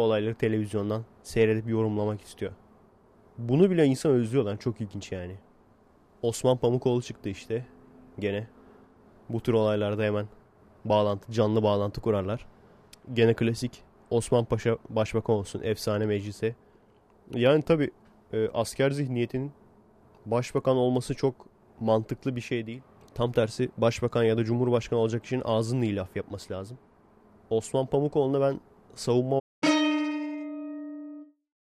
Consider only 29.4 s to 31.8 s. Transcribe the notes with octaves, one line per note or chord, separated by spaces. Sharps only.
D4 D#5